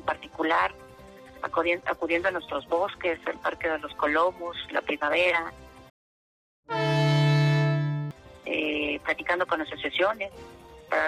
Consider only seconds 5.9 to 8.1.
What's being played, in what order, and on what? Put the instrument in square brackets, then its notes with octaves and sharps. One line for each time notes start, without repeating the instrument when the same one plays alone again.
[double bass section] D3 [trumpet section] E4 A4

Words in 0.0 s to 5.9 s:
particular acudiendo, acudiendo a nuestros bosques el parque de los colomos la primavera